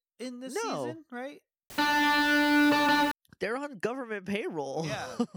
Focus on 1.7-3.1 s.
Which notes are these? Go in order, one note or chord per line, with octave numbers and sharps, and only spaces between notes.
D4
D4
D4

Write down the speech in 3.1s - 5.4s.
They're on government payroll. Yeah.